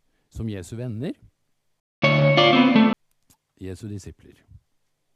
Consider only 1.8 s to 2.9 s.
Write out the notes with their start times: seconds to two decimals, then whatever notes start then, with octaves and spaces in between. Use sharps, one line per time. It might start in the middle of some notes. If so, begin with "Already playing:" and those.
2.03 D2 C#5
2.37 F4 D5
2.53 B3 C4
2.76 A3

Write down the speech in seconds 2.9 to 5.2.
Jesu disipler.